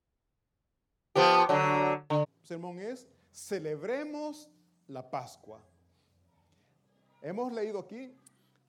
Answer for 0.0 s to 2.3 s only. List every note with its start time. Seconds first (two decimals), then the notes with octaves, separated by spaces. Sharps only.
1.15 F3 B3 G4
1.49 D3 F#3
2.10 D3